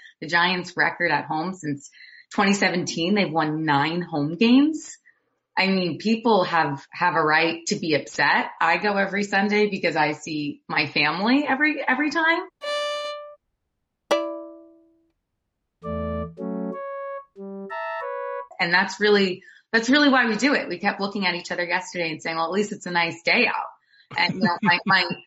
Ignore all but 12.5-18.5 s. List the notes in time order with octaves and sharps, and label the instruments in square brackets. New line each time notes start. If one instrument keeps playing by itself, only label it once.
[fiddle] D5
[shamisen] E4 D5
[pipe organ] E2 A3 D5
F#3 A3 C#4
C#5
G3
E5 A5 A#5
B4 C#5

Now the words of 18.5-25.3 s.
And that's really that's really why we do it. We kept looking at each other yesterday and saying, well, at least it's a nice day out. And you know, my, my,